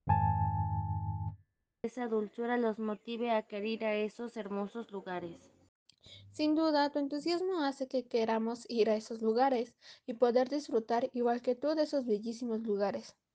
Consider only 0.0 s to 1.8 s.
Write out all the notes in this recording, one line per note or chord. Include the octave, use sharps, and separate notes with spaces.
F2 G#2 D#3 G#5 A5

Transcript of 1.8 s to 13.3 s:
esa dulzura los motive a querer ir a esos hermosos lugares. Sin duda, tu entusiasmo hace que queramos ir a esos lugares y poder disfrutar igual que tú de esos bellísimos lugares.